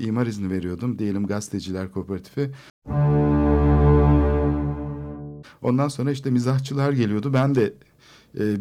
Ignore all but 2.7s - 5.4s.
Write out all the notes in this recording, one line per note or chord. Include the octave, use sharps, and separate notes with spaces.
D2 D3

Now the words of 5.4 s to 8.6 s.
Ondan sonra işte mizahçılar geliyordu. Ben de e,